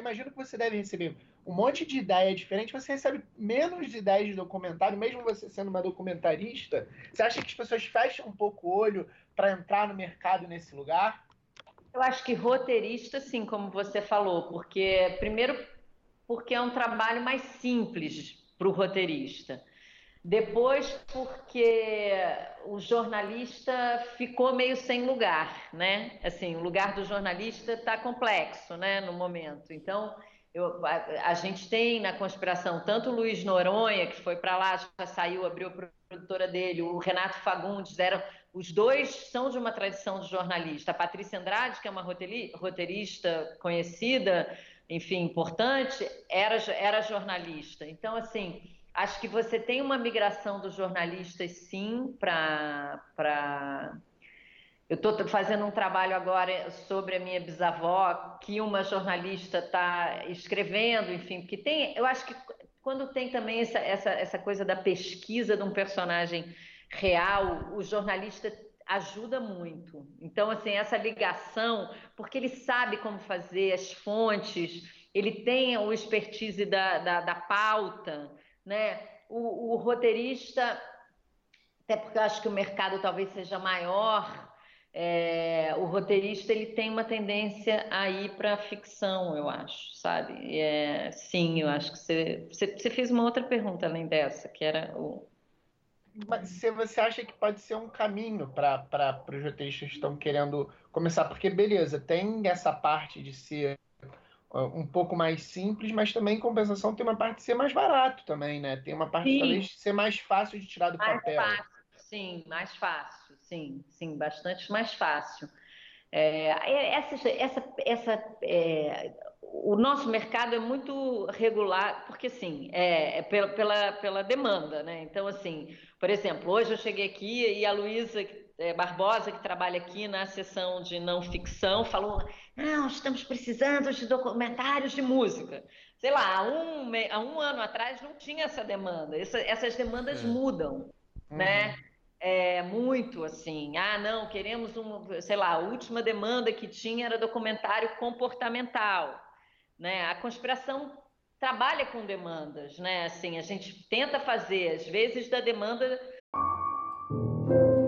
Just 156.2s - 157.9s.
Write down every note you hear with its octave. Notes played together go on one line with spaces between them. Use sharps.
C#6 D6
D#1
C4 E4 C5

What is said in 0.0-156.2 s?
imagino que você deve receber um monte de ideia diferente, você recebe menos de ideias de documentário, mesmo você sendo uma documentarista. Você acha que as pessoas fecham um pouco o olho para entrar no mercado nesse lugar? Eu acho que roteirista, sim, como você falou, porque primeiro porque é um trabalho mais simples para o roteirista. Depois, porque o jornalista ficou meio sem lugar, né? Assim, o lugar do jornalista está complexo, né, no momento. Então, eu, a, a, gente tem na conspiração tanto o Luiz Noronha, que foi para lá, já saiu, abriu a produtora dele, o Renato Fagundes, eram, os dois são de uma tradição de jornalista. A Patrícia Andrade, que é uma roteirista conhecida, enfim, importante, era, era jornalista. Então, assim, Acho que você tem uma migração dos jornalistas, sim, para. Eu estou fazendo um trabalho agora sobre a minha bisavó, que uma jornalista está escrevendo, enfim, porque tem. Eu acho que quando tem também essa, essa, essa coisa da pesquisa de um personagem real, o jornalista ajuda muito. Então, assim, essa ligação, porque ele sabe como fazer as fontes, ele tem o expertise da, da, da pauta né? O, o roteirista, até porque eu acho que o mercado talvez seja maior, é, o roteirista ele tem uma tendência a ir para a ficção, eu acho, sabe? É, sim, eu acho que você, você, você, fez uma outra pergunta além dessa, que era o. Mas se você acha que pode ser um caminho para os roteiristas que estão querendo começar, porque beleza, tem essa parte de ser um pouco mais simples, mas também em compensação tem uma parte de ser mais barato também, né? Tem uma parte sim. talvez ser mais fácil de tirar do mais papel. Fácil, sim, mais fácil, sim, sim, bastante mais fácil. É, é essa, essa, essa, é, o nosso mercado é muito regular, porque assim, é, é pela, pela, pela demanda, né? Então, assim, por exemplo, hoje eu cheguei aqui e a Luísa é, Barbosa, que trabalha aqui na seção de não ficção, falou: não, estamos precisando de documentários de música. Sei lá, há um, há um ano atrás não tinha essa demanda. Essa, essas demandas é. mudam, uhum. né? É, muito assim, ah, não, queremos um, sei lá, a última demanda que tinha era documentário comportamental, né? A conspiração trabalha com demandas, né? Assim, a gente tenta fazer, às vezes, da demanda